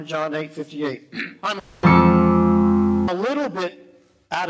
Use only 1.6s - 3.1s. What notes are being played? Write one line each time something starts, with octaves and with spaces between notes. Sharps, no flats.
F2 F3 G#3 D6 E6 C#7